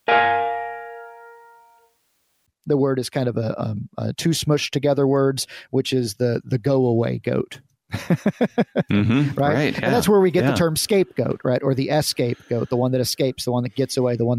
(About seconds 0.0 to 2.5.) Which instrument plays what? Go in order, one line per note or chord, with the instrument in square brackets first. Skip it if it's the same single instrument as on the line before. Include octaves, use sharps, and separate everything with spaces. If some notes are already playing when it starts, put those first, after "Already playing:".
[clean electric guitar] A#4 F5 G#5